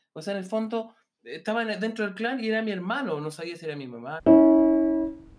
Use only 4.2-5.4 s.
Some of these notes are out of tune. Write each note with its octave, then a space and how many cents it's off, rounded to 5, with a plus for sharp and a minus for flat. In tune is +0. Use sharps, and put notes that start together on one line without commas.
C#4 +0 E4 -35